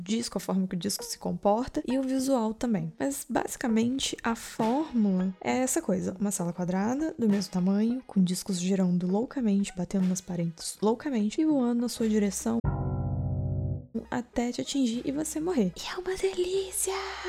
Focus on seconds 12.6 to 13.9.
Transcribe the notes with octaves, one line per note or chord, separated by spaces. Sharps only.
F#1 B1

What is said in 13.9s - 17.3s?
até te atingir e você morrer. E é uma delícia!